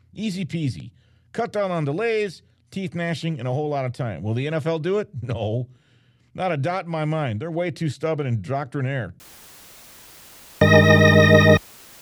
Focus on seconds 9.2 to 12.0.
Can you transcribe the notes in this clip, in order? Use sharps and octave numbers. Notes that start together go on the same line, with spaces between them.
G2 D#3 G#3 D#5 A#6